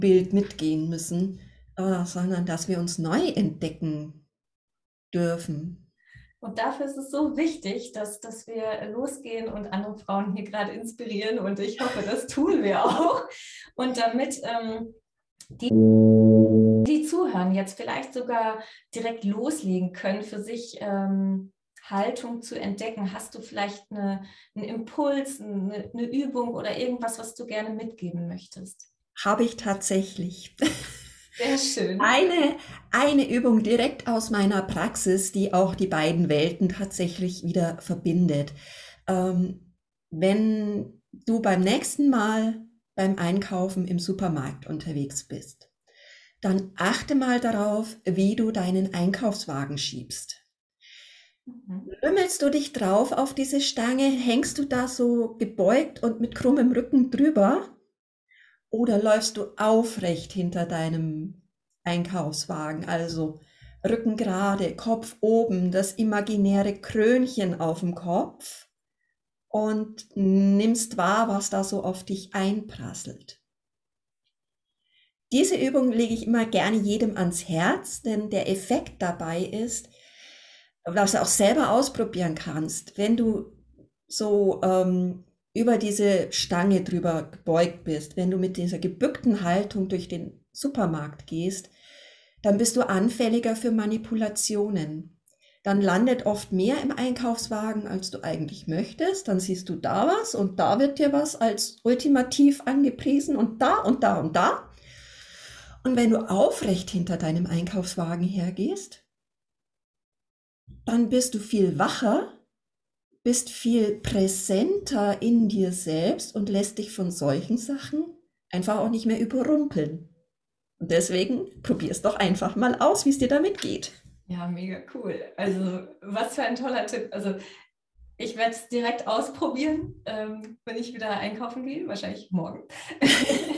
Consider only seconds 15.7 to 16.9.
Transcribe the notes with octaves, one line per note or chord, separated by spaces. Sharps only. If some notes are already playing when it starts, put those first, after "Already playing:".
Already playing: A2
A2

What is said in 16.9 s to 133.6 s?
die zuhören, jetzt vielleicht sogar direkt loslegen können, für sich ähm, Haltung zu entdecken, hast du vielleicht eine, einen Impuls, eine, eine Übung oder irgendwas, was du gerne mitgeben möchtest? Habe ich tatsächlich. Sehr schön. Eine, eine Übung direkt aus meiner Praxis, die auch die beiden Welten tatsächlich wieder verbindet. Ähm, wenn du beim nächsten Mal beim Einkaufen im Supermarkt unterwegs bist, dann achte mal darauf, wie du deinen Einkaufswagen schiebst. Mhm. Lümmelst du dich drauf auf diese Stange? Hängst du da so gebeugt und mit krummem Rücken drüber? Oder läufst du aufrecht hinter deinem Einkaufswagen, also Rücken gerade, Kopf oben, das imaginäre Krönchen auf dem Kopf und nimmst wahr, was da so auf dich einprasselt. Diese Übung lege ich immer gerne jedem ans Herz, denn der Effekt dabei ist, was du auch selber ausprobieren kannst, wenn du so ähm, über diese Stange drüber gebeugt bist, wenn du mit dieser gebückten Haltung durch den Supermarkt gehst, dann bist du anfälliger für Manipulationen. Dann landet oft mehr im Einkaufswagen, als du eigentlich möchtest. Dann siehst du da was und da wird dir was als ultimativ angepriesen und da und da und da. Und wenn du aufrecht hinter deinem Einkaufswagen hergehst, dann bist du viel wacher bist viel präsenter in dir selbst und lässt dich von solchen Sachen einfach auch nicht mehr überrumpeln. Und deswegen probier es doch einfach mal aus, wie es dir damit geht. Ja, mega cool. Also, was für ein toller Tipp. Also, ich werde es direkt ausprobieren, ähm, wenn ich wieder einkaufen gehe, wahrscheinlich morgen.